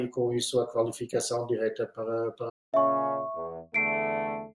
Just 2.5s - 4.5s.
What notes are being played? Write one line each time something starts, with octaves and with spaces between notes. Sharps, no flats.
A#2 C#3 C#4 E5 C#6
E2
E2 D3 A3 C7 D7